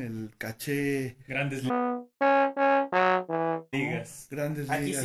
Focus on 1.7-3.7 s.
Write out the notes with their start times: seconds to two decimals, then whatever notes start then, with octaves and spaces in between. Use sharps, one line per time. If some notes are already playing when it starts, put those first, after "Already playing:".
Already playing: B3
2.21 C#4
2.56 C#4
2.92 F#3
3.29 E3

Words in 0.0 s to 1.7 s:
El caché. Grandes ¿no?